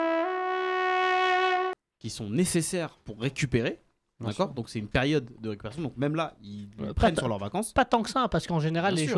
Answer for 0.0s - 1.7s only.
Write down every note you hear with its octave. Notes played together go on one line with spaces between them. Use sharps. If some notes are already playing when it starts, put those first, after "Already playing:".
Already playing: E4
F#4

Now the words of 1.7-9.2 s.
qui sont nécessaires pour récupérer. D'accord. Donc c'est une période de récupération. Donc même là, ils, prennent sur leurs vacances. Pas tant que ça, parce qu'en général, Bien les sûr.